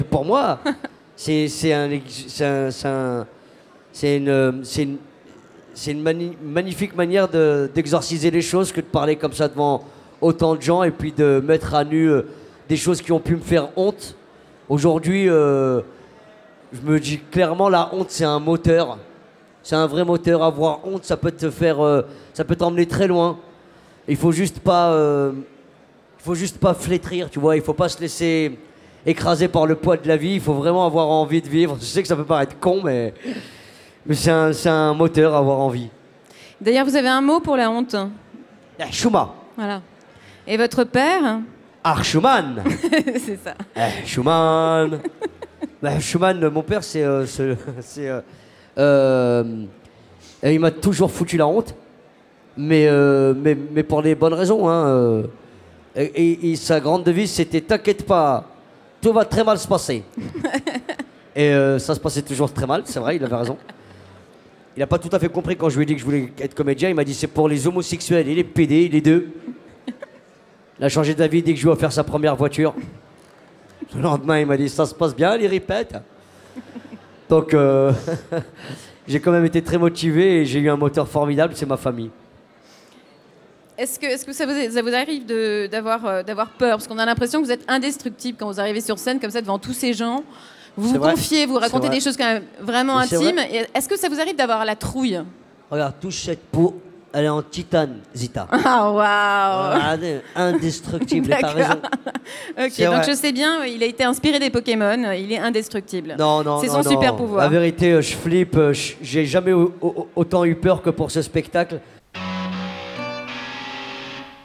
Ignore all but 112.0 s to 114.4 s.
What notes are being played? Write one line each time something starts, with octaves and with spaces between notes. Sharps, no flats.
F#2 E3 F#3
B1
B2 D4 D5
C3 C#4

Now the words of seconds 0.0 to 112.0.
pour moi, c'est un, un- une, c'est une, c'est une mani- magnifique manière de- d'exorciser les choses que de parler comme ça devant autant de gens et puis de mettre à nu euh, des choses qui ont pu me faire honte. Aujourd'hui, euh, je me dis clairement, la honte, c'est un moteur. C'est un vrai moteur. Avoir honte, ça peut te faire, euh, ça peut t'emmener très loin. Il faut juste pas, euh, il faut juste pas flétrir, tu vois. Il faut pas se laisser écraser par le poids de la vie. Il faut vraiment avoir envie de vivre. Je sais que ça peut paraître con, mais, mais c'est un, un moteur, avoir envie. D'ailleurs, vous avez un mot pour la honte. Eh, Schumann, Voilà. Et votre père? Ah, Schumann, C'est ça. Eh, Schumann. Bah, Schumann, mon père, c'est, euh, c'est, c'est, euh, euh, il m'a toujours foutu la honte, mais, euh, mais, mais pour les bonnes raisons. Hein, euh. et, et- et sa grande devise, c'était T'inquiète pas, tout va très mal se passer. et euh, ça se passait toujours très mal, c'est vrai, il avait raison. Il n'a pas tout à fait compris quand je lui ai dit que je voulais être comédien. Il m'a dit c'est pour les homosexuels et les PD, les deux. Il a changé d'avis dès que je lui ai offert sa première voiture. Le lendemain, il m'a dit ça se passe bien, il répète. Donc, euh, j'ai quand même été très motivé et j'ai eu un moteur formidable, c'est ma famille. Est-ce que, est-ce que ça, vous, ça vous arrive d'avoir, euh, d'avoir peur? Parce qu'on a l'impression que vous êtes indestructible quand vous arrivez sur scène comme ça devant tous ces gens. Vous vous vrai. confiez, vous racontez des choses quand même vraiment Mais intimes. Est-ce que ça vous arrive d'avoir la trouille? Regarde, touche cette peau, elle est en titane, Zita. Ah waouh indestructible, t'as D'accord. raison. Ok, donc je sais bien, il a été inspiré des Pokémon, il est indestructible. Non, non, C'est son non. super pouvoir. La vérité, euh, je flippe. euh, J'ai jamais au- au- autant eu peur que pour ce spectacle.